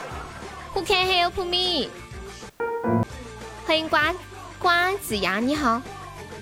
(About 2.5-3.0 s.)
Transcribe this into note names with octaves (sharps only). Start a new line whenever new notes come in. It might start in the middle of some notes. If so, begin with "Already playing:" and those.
A#4
A2 F3 A#3 B4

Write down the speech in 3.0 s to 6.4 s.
欢迎瓜瓜子牙，你好。